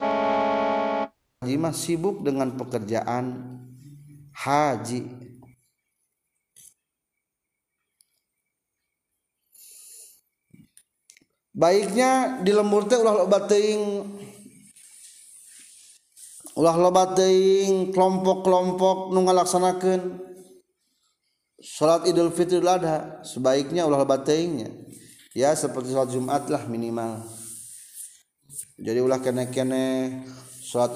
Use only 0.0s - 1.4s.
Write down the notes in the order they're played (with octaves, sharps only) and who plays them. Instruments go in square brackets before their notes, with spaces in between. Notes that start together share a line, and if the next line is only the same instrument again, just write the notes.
[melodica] G#3 A3 C#4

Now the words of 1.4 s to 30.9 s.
haji mah sibuk dengan pekerjaan haji. Baiknya di lembur teh ulah loba teuing ulah loba teuing kelompok-kelompok nu ngalaksanakeun salat Idul Fitri Adha sebaiknya ulah loba teuingnya ya seperti sholat Jumat lah minimal. Jadi ulah kene-kene sholat